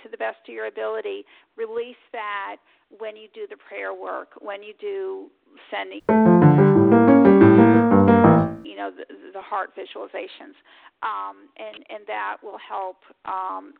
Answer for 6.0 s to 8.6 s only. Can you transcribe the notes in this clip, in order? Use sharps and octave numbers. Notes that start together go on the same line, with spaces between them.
A3
F3
D3
G3
A2
A#3
C#4
G3
A2
A#3
A#3
G2
A#3
A1